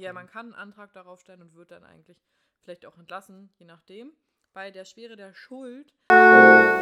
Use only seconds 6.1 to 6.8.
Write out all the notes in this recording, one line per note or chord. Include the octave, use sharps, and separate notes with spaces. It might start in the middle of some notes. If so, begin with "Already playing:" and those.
Already playing: A3 F#4
C2